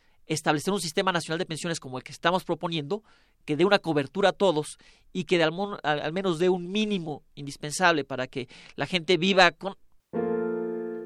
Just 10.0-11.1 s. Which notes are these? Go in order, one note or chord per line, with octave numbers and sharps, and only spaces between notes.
F3 A3 A#3 F4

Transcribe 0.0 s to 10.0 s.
establecer un sistema nacional de pensiones como el que estamos proponiendo, que dé una cobertura a todos y que de al, menos dé un mínimo indispensable para que la gente viva con,